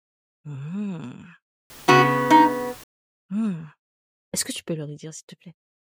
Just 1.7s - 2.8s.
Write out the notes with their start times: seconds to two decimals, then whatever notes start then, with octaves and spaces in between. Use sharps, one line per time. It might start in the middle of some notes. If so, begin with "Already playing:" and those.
1.88 C#3 B3 F#4
2.30 D#4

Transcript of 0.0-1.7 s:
mmh.